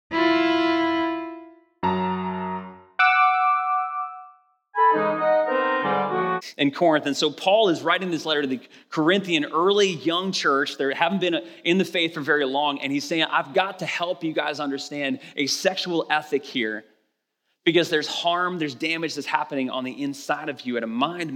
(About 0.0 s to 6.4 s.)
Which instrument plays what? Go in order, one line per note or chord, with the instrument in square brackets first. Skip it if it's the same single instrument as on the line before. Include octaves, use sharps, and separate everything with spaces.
[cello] E4 F4
[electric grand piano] F#2 F#3 A5 A#5
[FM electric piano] F#5 D6 E6
[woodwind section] A4 G#5 B5
C#3 E3 G#3 D#4
D#4 D#5 F#5
B3 C4 D#4 A#4 C5
G#2 D3 G3 F4 D5 G#5
A2 F3 A#3 F#4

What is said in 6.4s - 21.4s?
in Corinth. And so Paul is writing this letter to the Corinthian early young church. They haven't been in the faith for very long. And he's saying, I've got to help you guys understand a sexual ethic here because there's harm, there's damage that's happening on the inside of you at a mind,